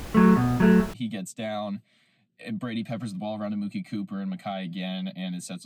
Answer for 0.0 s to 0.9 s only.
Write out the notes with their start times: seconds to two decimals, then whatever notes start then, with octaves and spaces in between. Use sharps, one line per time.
0.14 F#3 A3
0.37 B2
0.60 F#3 A3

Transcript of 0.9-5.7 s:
He gets down. And Brady peppers the ball around to Mookie Cooper and Mekhi again, and it sets